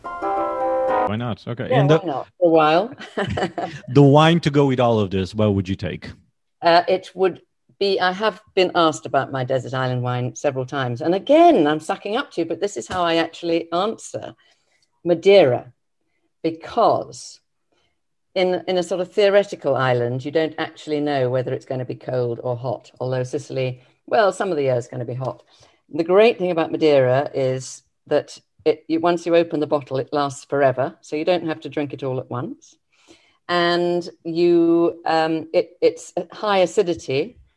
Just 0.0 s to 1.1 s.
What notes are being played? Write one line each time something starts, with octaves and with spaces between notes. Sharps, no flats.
F5 C6
E4 G4 D5
E4 C5 D5
G5
G#3 B3 D#4 A#4